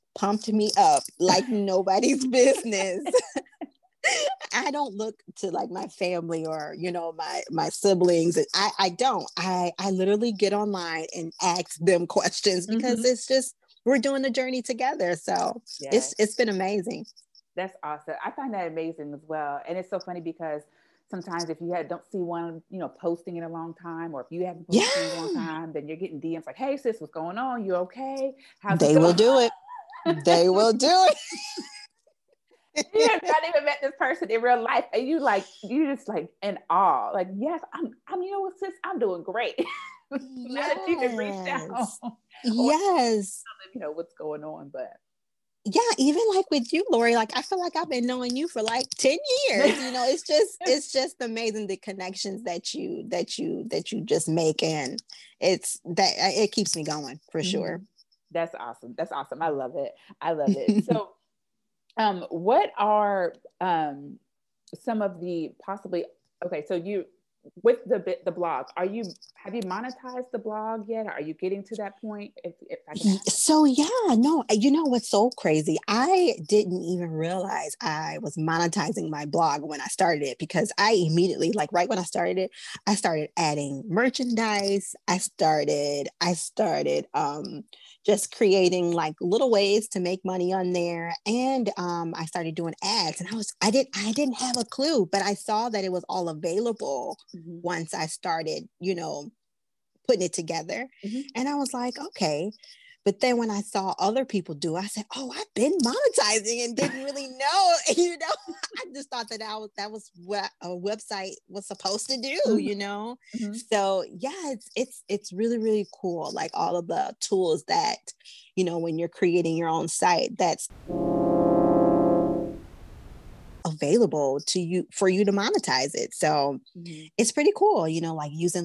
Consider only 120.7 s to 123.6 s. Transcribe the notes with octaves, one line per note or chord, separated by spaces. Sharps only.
G#2 C3 F3 C#4 D4 E4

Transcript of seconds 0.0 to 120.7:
pumped me up like nobody's business I don't look to like my family or you know my my siblings. I I don't. I I literally get online and ask them questions because mm-hmm. it's just we're doing the journey together. So yes. it's it's been amazing. That's awesome. I find that amazing as well. And it's so funny because sometimes if you had don't see one, you know, posting in a long time, or if you haven't posted yeah. in a long time, then you're getting DMs like, "Hey, sis, what's going on? You okay?" How's they will do it. they will do it. you have not even met this person in real life, and you like you just like in awe. Like, yes, I'm. I'm. You know what, sis? I'm doing great. yes. you can reach out. Yes. you know what's going on, but yeah, even like with you, Lori, like I feel like I've been knowing you for like 10 years. You know, it's just it's just amazing the connections that you that you that you just make and it's that it keeps me going for mm-hmm. sure. That's awesome. That's awesome. I love it. I love it. so um what are um some of the possibly okay, so you with the the blog are you have you monetized the blog yet? Are you getting to that point? If, if so yeah no you know what's so crazy? I didn't even realize i was monetizing my blog when i started it because i immediately like right when i started it i started adding merchandise i started i started um just creating like little ways to make money on there and um, i started doing ads and i was i didn't i didn't have a clue but i saw that it was all available mm-hmm. once i started you know putting it together mm-hmm. and i was like okay But then when I saw other people do, I said, "Oh, I've been monetizing and didn't really know." you know, I just thought that I was, that was what a website was supposed to do. Mm-hmm. You know, mm-hmm. so yeah, it's it's it's really really cool. Like all of the tools that you know when you're creating your own site that's